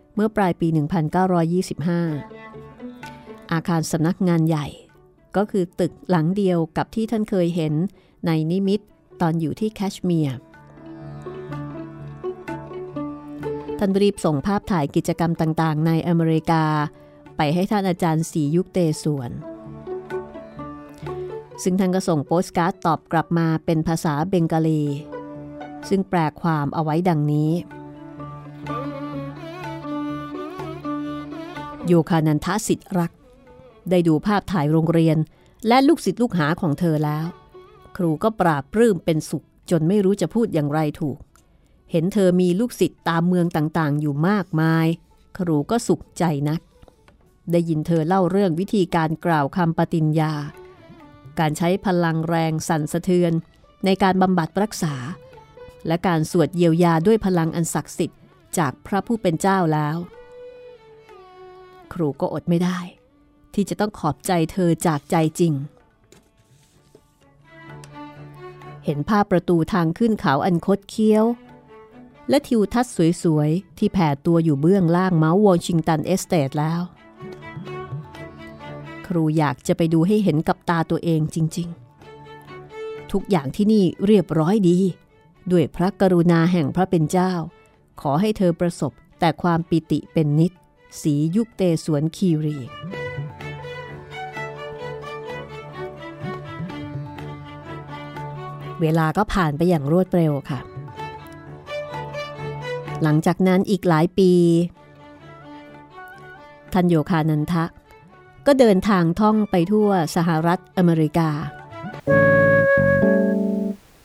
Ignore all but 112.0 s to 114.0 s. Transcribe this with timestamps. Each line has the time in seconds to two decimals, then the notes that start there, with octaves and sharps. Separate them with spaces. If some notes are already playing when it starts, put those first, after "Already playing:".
112.07 A1 D3 C#5
112.77 F#1
113.02 G3 A3 C#4